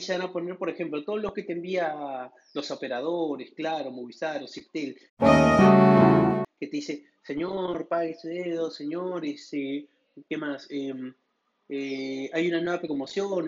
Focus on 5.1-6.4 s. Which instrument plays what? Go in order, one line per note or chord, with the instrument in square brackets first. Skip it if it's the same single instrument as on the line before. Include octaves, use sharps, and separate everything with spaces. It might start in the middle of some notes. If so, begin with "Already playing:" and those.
[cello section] D#2 A#4 D#5 [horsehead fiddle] A3 [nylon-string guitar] C#4
[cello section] C#3 [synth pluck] G3 [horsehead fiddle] A3 F#4
[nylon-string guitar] E2 F4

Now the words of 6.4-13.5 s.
que te dice, señor, pague ese dedo, señor, ese, ¿qué más? Em, eh, hay una nueva promoción